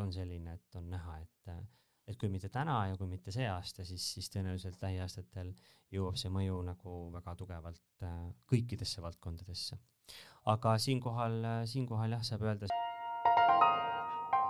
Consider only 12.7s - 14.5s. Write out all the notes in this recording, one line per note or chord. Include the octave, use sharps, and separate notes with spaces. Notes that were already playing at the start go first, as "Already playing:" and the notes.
Already playing: F5 A#5
F5 A#5
F5 A#5
G5 C6
A#5 D#6
G5 C6